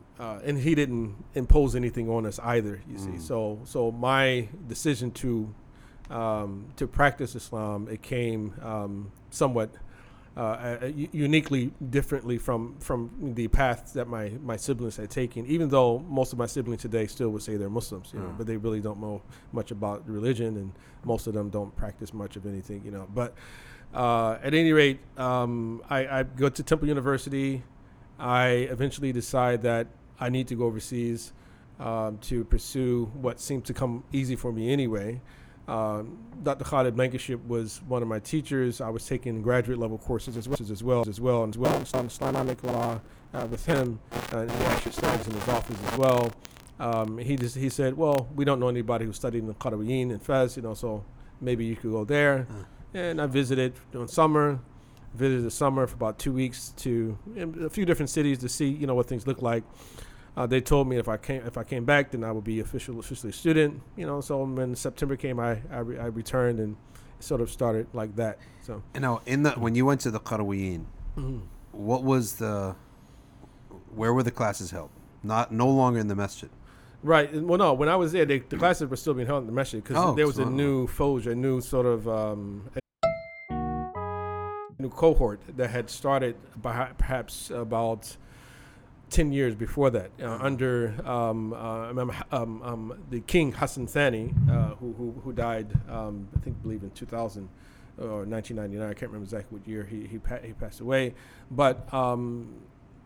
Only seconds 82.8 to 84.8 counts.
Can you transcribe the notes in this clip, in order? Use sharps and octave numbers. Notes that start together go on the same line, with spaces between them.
E5 C7
C2 D#3 A#3 F#4
F#2 G#4 D#5 B5